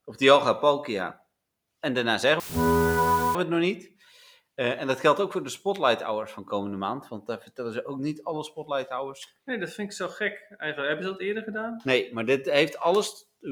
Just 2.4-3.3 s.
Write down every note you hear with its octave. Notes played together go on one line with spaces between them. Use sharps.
E2 B3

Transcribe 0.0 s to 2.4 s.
of Dialga, Palkia. En daarna zeggen